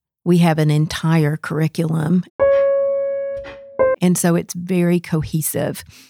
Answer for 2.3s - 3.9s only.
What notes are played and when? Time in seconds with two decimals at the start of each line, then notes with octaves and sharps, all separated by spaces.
2.40 C#5
3.79 C5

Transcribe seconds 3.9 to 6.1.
And so it's very cohesive.